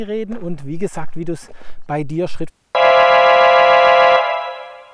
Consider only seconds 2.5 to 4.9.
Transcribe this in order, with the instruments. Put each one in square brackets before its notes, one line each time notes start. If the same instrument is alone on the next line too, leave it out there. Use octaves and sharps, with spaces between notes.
[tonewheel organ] C5 D5 E5 F5 G#5 B5